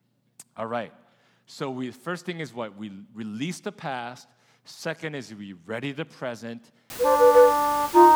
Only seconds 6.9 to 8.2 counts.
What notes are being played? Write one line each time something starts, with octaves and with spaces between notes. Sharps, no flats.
B4
D4 C5
B4
B4
D#4 F4